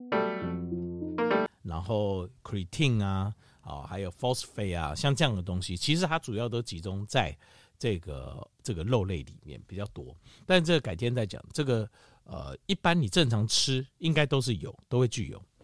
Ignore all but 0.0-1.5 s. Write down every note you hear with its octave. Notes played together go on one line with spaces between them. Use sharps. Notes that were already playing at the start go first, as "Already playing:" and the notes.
Already playing: B3
F#3 G3 A3
F2
F3
D#4
A#3
G3 A3 A#3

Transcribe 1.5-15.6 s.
然后 creatine 啊。啊，还有 phosphate 啊，像这样的东西，其实它主要都集中在 这个这个肉类里面比较多。但这个改天再讲。这个呃，一般你正常吃应该都是有，都会具有。